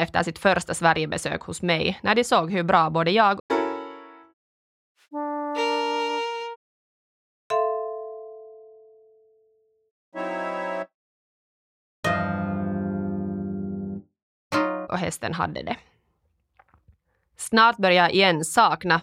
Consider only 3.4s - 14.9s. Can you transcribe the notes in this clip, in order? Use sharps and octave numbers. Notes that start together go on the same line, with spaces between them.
C#4 E4 F#4 A4 A#4 A#5
D4
A#4
A4 E5 F5 C6
F#3 C4 D#4 E4 C#5 E5
E2 G2 F3 D#5
F#3 D#4 F4